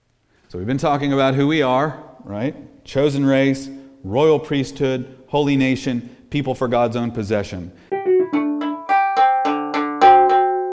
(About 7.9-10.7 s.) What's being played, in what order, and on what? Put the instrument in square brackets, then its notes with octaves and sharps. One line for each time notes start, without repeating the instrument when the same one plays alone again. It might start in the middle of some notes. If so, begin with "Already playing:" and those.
[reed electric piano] G4
F#4
E4
[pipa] A3 [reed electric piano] D4
[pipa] E4
G4
C4
D3
D3
[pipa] C4 [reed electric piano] F#4
[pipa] C4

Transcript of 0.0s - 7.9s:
So we've been talking about who we are, right? Chosen race, royal priesthood, holy nation, people for God's own possession.